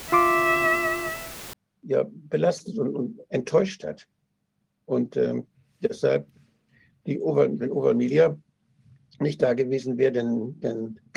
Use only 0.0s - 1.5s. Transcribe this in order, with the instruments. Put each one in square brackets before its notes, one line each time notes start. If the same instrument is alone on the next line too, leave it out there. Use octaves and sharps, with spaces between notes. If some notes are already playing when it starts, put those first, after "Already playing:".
[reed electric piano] F4 C6 D6 [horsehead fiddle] E5